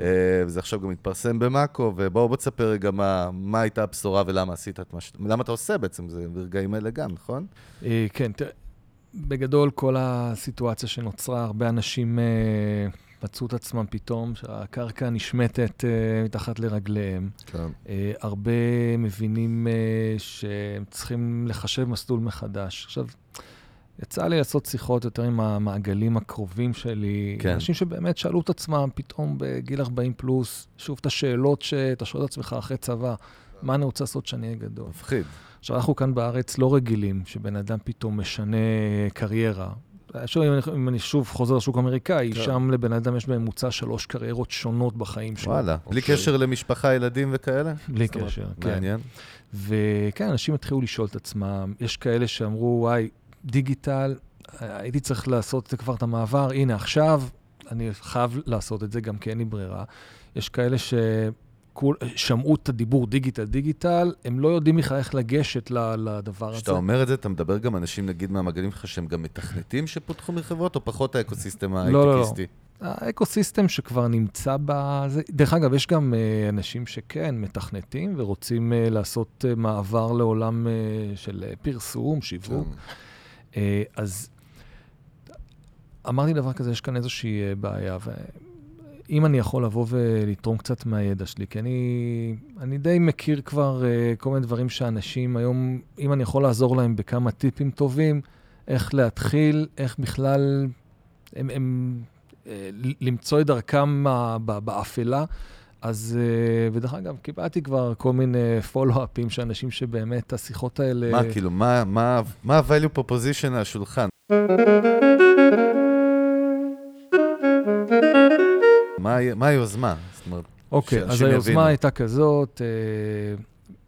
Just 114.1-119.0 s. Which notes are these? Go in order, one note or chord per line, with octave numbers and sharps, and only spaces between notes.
G#3
F#3
A#3
G#3
A#3
C#4
F#4
C#4
G#3
A#3
C#4
F#4
D#4
C#4
G#3
A#3
D#4
C#4
D#4
F#4
A#4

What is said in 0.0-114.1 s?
אה, וזה עכשיו גם מתפרסם במאקו, ובואו בוא תספר רגע מה, מה הייתה הבשורה ולמה עשית את מה ש... למה אתה עושה בעצם, זה ברגעים אלה גם, נכון? אה, כן, תראה, בגדול כל הסיטואציה שנוצרה, הרבה אנשים אה, מצאו את עצמם פתאום, שהקרקע נשמטת מתחת לרגליהם. כן. הרבה מבינים שהם צריכים לחשב מסלול מחדש. עכשיו, יצא לי לעשות שיחות יותר עם המעגלים הקרובים שלי, כן. אנשים שבאמת שאלו את עצמם פתאום בגיל 40 פלוס, שוב את השאלות שאתה שואל את עצמך אחרי צבא, מה אני רוצה לעשות כשאני אהיה גדול? מפחיד. עכשיו, אנחנו כאן בארץ לא רגילים שבן אדם פתאום משנה קריירה. שוב, אם, אני, אם אני שוב חוזר לשוק האמריקאי, כן. שם לבן אדם יש בממוצע שלוש קריירות שונות בחיים שלו. וואלה. בלי אוקיי. קשר למשפחה, ילדים וכאלה? בלי קשר, כן. מעניין. וכן, אנשים התחילו לשאול את עצמם, יש כאלה שאמרו, וואי, דיגיטל, הייתי צריך לעשות את זה כבר את המעבר, הנה עכשיו, אני חייב לעשות את זה גם כי אין לי ברירה. יש כאלה ששמעו את הדיבור דיגיטל, דיגיטל, הם לא יודעים בכלל איך לגשת לדבר הזה. כשאתה אומר את זה, אתה מדבר גם אנשים, נגיד, מהמעגלים שלך, שהם גם מתכנתים שפוטרו מחברות, או פחות ה ecosystem לא, לא. ההייטקיסטי? ה ecosystem שכבר נמצא בזה, דרך אגב, יש גם uh, אנשים שכן מתכנתים ורוצים uh, לעשות uh, מעבר לעולם uh, של uh, פרסום, שיווק. Uh, אז אמרתי דבר כזה, יש כאן איזושהי uh, בעיה, ואם אני יכול לבוא ולתרום קצת מהידע שלי, כי אני, אני די מכיר כבר uh, כל מיני דברים שאנשים היום, אם אני יכול לעזור להם בכמה טיפים טובים, איך להתחיל, איך בכלל, הם... הם אה, למצוא את דרכם באפלה. אז, אה, ודרך אגב, קיבלתי כבר כל מיני פולו-אפים של אנשים שבאמת השיחות האלה... מה, כאילו, מה- מה מה ה-value proposition על השולחן?